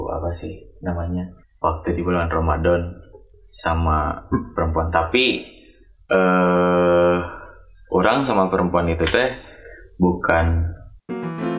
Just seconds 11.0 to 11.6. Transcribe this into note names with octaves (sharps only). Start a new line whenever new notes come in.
F#3 A#3
E3
A3 C4 F4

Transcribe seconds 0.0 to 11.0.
apa sih namanya? Waktu di bulan Ramadan sama perempuan. Tapi eh orang sama perempuan itu teh bukan